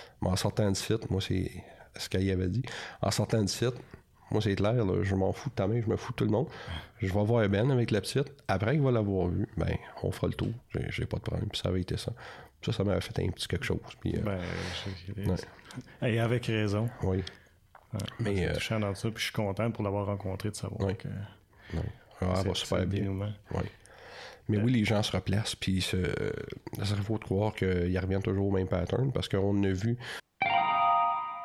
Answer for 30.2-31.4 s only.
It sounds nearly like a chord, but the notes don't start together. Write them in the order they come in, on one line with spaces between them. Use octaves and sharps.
G5 F5 A#5 B5 D#6